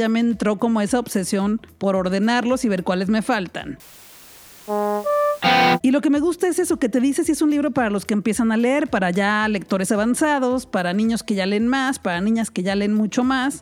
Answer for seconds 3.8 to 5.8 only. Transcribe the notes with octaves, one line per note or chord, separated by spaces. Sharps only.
G#3
D5
F3 B3 G5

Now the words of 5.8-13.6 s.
Y lo que me gusta es eso, que te dice si es un libro para los que empiezan a leer, para ya lectores avanzados, para niños que ya leen más, para niñas que ya leen mucho más.